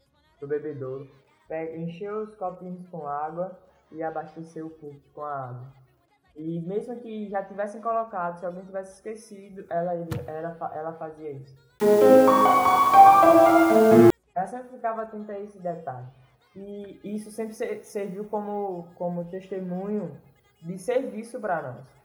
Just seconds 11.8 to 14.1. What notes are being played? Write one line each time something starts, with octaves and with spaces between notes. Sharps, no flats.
G#3
C4
C#6
F#5
C#6
G5
D6
E4
F5
A3
A#2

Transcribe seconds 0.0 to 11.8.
no bebedouro, encher os copinhos com água e abastecer o púlpito com a água. E mesmo que já tivessem colocado, se alguém tivesse esquecido, ela, ela, ela fazia isso.